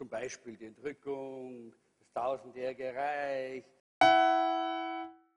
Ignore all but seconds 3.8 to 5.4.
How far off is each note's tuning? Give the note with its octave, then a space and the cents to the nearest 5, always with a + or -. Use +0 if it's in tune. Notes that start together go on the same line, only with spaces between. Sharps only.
E4 +0 F#5 +20